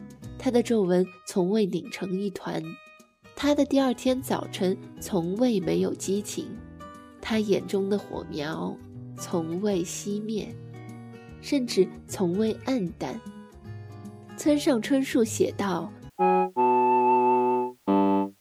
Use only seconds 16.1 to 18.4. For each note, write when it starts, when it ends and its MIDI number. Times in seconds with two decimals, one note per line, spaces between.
16.19 16.43 54
16.19 16.43 80
16.57 17.66 47
16.57 17.64 81
17.87 18.22 43
17.87 18.22 81